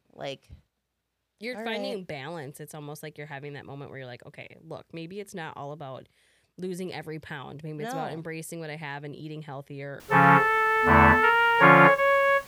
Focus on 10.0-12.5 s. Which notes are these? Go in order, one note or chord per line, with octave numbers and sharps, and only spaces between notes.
C#3 F3 C#4 A4
E2 D3 A3 E4
A#4
D3 F3 C#4 F4 C#5
C#5